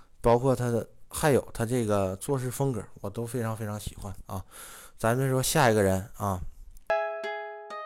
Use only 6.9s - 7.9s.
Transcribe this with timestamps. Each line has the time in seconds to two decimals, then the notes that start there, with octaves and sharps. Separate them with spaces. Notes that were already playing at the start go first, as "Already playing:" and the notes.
Already playing: G#4 E5 G#5
7.24 G#4
7.70 D#5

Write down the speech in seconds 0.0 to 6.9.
包括他的还有他这个做事风格，我都非常非常喜欢啊。咱们说下一个人啊，